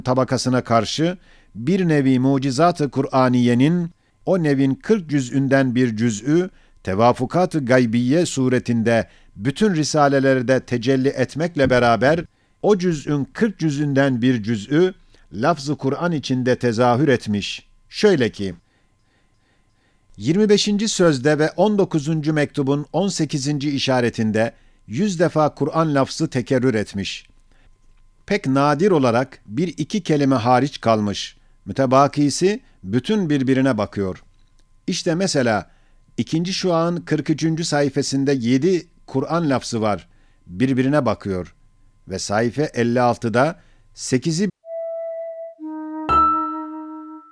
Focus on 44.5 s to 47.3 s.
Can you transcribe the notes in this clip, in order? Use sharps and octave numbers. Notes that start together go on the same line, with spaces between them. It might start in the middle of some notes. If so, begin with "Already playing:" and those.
E5
D#4
E6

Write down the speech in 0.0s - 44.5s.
tabakasına karşı bir nevi mucizat-ı Kur'aniyenin o nevin 40 cüz'ünden bir cüz'ü tevafukat-ı gaybiye suretinde bütün risalelerde tecelli etmekle beraber o cüz'ün 40 cüz'ünden bir cüz'ü lafz-ı Kur'an içinde tezahür etmiş. Şöyle ki 25. sözde ve 19. mektubun 18. işaretinde yüz defa Kur'an lafzı tekerrür etmiş. Pek nadir olarak bir iki kelime hariç kalmış. Mütebakisi bütün birbirine bakıyor. İşte mesela ikinci şuan 43. sayfasında 7 Kur'an lafzı var. Birbirine bakıyor. Ve sayfa 56'da 8'i